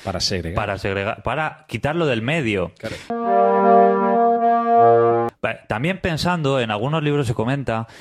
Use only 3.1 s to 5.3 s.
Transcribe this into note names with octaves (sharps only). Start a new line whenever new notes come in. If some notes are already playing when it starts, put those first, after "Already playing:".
Already playing: A#3
G3
A#3
A#3
A#3
A#2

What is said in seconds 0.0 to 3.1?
Para segregar. para segregar, para quitarlo del medio.